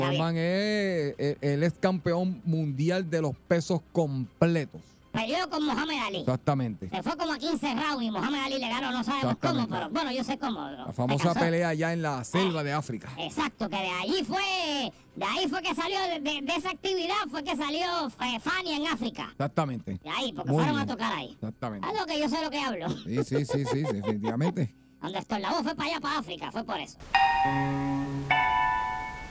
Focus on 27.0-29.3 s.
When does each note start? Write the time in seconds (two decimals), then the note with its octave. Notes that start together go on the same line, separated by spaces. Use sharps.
27.15 G5 A#5
27.45 C#3
28.31 F#5 A5 B5